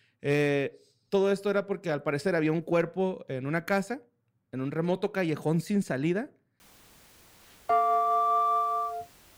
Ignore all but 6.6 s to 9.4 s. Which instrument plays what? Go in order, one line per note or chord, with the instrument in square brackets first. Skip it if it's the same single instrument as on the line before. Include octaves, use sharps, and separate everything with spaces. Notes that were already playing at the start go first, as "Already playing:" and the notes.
[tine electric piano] A4 F5 [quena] D6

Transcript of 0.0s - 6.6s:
Eh, todo esto era porque al parecer había un cuerpo en una casa, en un remoto callejón sin salida,